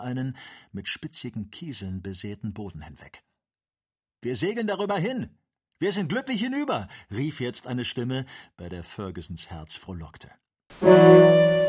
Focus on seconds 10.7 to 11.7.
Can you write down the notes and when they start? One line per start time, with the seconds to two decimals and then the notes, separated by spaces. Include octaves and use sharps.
10.84 E3 F#3 D5